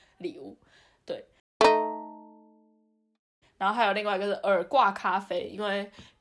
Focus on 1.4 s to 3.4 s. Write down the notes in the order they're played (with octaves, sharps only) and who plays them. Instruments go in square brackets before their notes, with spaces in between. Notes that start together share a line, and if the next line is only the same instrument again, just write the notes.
[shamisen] A3 D#4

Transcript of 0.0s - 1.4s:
礼物，对。